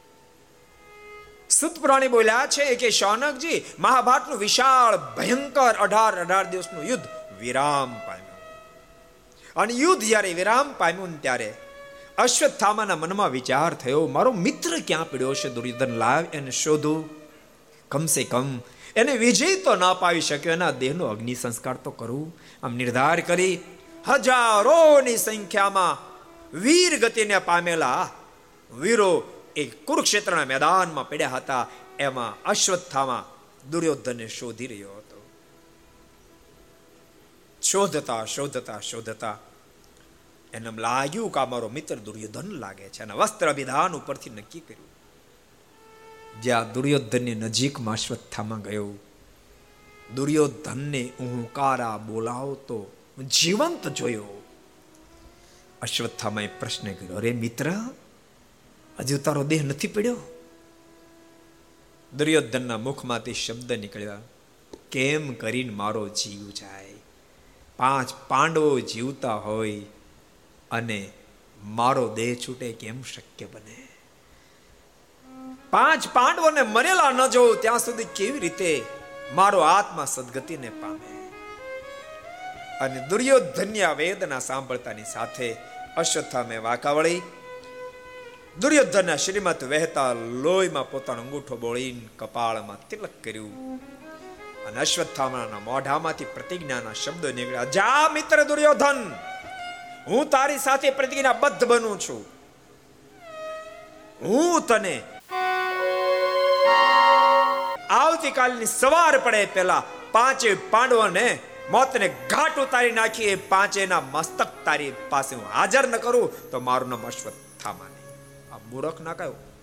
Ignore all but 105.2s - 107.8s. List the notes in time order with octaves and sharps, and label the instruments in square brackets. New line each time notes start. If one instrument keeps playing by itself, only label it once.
[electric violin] F#4 [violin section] F#5 [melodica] C6 D6
[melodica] B4 [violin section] C#5 C6
[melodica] C4 F#4 A#4 [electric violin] A#5